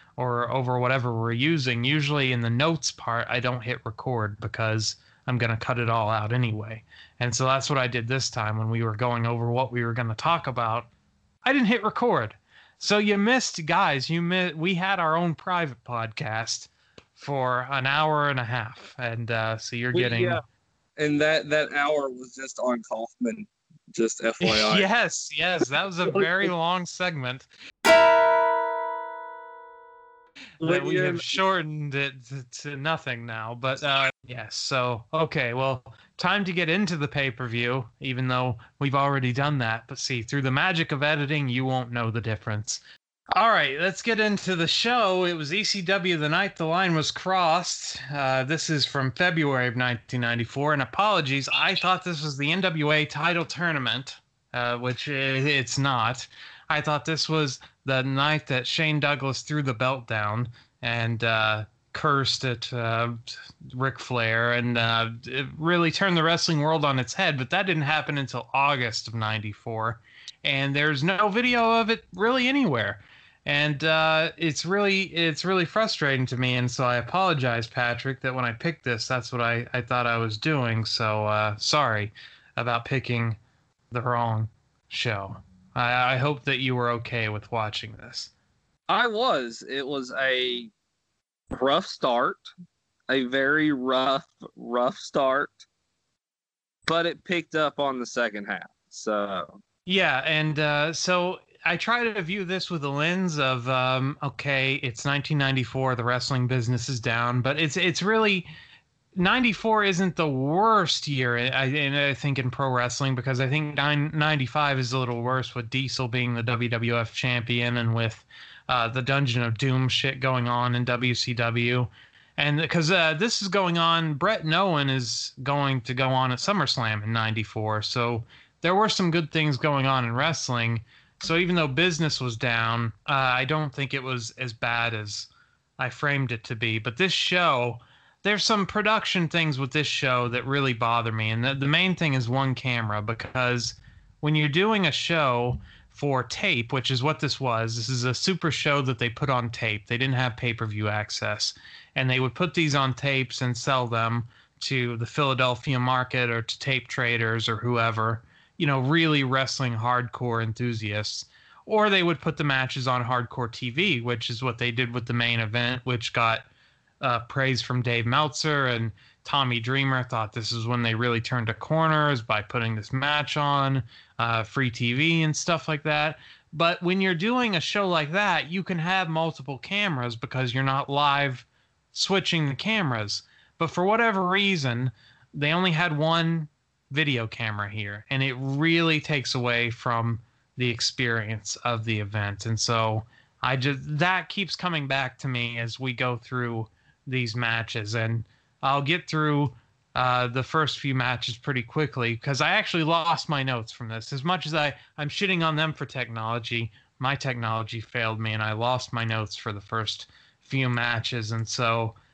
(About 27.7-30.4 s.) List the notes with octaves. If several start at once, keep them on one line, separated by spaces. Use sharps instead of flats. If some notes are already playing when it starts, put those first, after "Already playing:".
E4 F4 A#4 B4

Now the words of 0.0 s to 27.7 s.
or over whatever we're using, usually in the notes part, I don't hit record because I'm going to cut it all out anyway. And so that's what I did this time when we were going over what we were going to talk about. I didn't hit record. So you missed, guys. You missed, We had our own private podcast for an hour and a half, and uh, so you're getting. Yeah. And that that hour was just on Kaufman just FYI. yes, yes, that was a very long segment